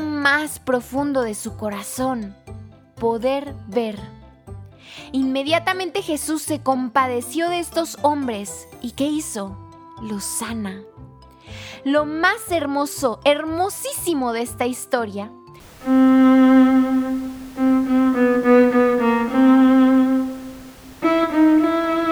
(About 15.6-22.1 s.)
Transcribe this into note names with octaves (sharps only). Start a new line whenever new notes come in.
C4
C4
C4
B3
B3
B3
A#3
C4
E4
D#4
E4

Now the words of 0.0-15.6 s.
más profundo de su corazón, poder ver. Inmediatamente Jesús se compadeció de estos hombres y ¿qué hizo? Lo sana. Lo más hermoso, hermosísimo de esta historia